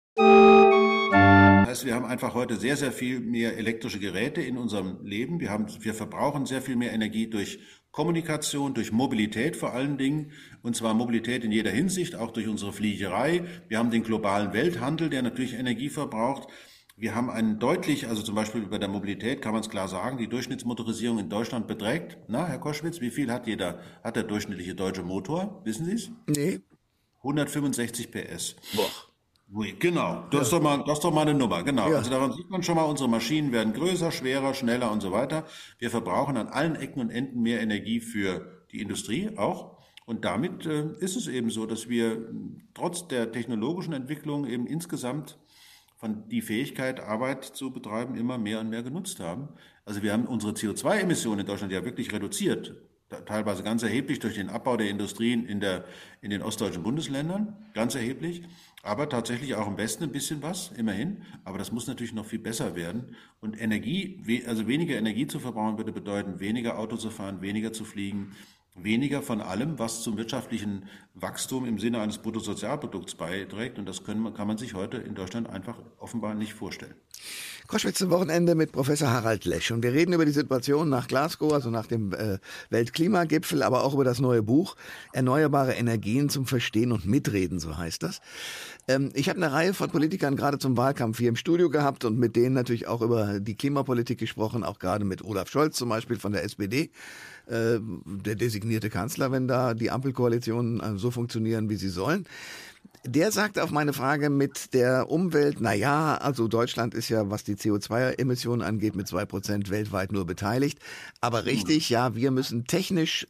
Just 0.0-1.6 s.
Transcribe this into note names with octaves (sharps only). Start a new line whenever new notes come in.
A3 G4 D#6
C#6
G2 D4 F5 A5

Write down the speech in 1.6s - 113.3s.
heißt, wir haben einfach heute sehr, sehr viel mehr elektrische Geräte in unserem Leben. Wir haben, wir verbrauchen sehr viel mehr Energie durch Kommunikation, durch Mobilität vor allen Dingen, und zwar Mobilität in jeder Hinsicht, auch durch unsere Fliegerei. Wir haben den globalen Welthandel, der natürlich Energie verbraucht. Wir haben einen deutlich, also zum Beispiel bei der Mobilität kann man es klar sagen, die Durchschnittsmotorisierung in Deutschland beträgt. Na, Herr Koschwitz, wie viel hat jeder, hat der durchschnittliche deutsche Motor? Wissen Sie es? Nee. 165 PS. Boah. Oui, genau. Das, ja. ist doch mal, das ist doch mal eine Nummer. Genau. Ja. Also daran sieht man schon mal, unsere Maschinen werden größer, schwerer, schneller und so weiter. Wir verbrauchen an allen Ecken und Enden mehr Energie für die Industrie auch. Und damit äh, ist es eben so, dass wir trotz der technologischen Entwicklung eben insgesamt von die Fähigkeit, Arbeit zu betreiben, immer mehr und mehr genutzt haben. Also wir haben unsere CO2-Emissionen in Deutschland ja wirklich reduziert, teilweise ganz erheblich durch den Abbau der Industrien in, der, in den ostdeutschen Bundesländern, ganz erheblich, aber tatsächlich auch im Westen ein bisschen was, immerhin. Aber das muss natürlich noch viel besser werden. Und Energie, also weniger Energie zu verbrauchen, würde bedeuten, weniger Auto zu fahren, weniger zu fliegen, weniger von allem, was zum wirtschaftlichen Wachstum im Sinne eines Bruttosozialprodukts beiträgt. Und das können, kann man sich heute in Deutschland einfach offenbar nicht vorstellen. Koschwitz zum Wochenende mit Professor Harald Lesch. Und wir reden über die Situation nach Glasgow, also nach dem äh, Weltklimagipfel, aber auch über das neue Buch Erneuerbare Energien zum Verstehen und Mitreden, so heißt das. Ähm, ich habe eine Reihe von Politikern gerade zum Wahlkampf hier im Studio gehabt und mit denen natürlich auch über die Klimapolitik gesprochen, auch gerade mit Olaf Scholz zum Beispiel von der SPD äh, der designierte Kanzler, wenn da die Ampelkoalitionen äh, so funktionieren, wie sie sollen. Der sagte auf meine Frage mit der Umwelt, na ja, also Deutschland ist ja, was die CO2-Emissionen angeht, mit zwei Prozent weltweit nur beteiligt. Aber richtig, ja, wir müssen technisch